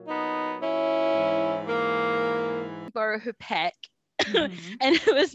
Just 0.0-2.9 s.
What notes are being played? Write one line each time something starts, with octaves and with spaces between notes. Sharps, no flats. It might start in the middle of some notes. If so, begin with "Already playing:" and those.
Already playing: A#2 F#3
B3 D#4
C#4 E4
G#2 E3
A#3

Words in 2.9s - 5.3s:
borrow her pack. Mm-hmm. and it was